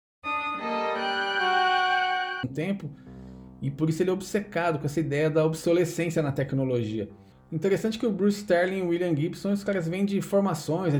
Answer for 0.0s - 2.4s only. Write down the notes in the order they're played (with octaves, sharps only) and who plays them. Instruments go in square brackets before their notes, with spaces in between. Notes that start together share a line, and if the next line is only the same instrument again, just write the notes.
[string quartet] D4 D#6
[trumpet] G3 [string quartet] A#3 A4 D#5
[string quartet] G5 F#6 G6
[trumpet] F#4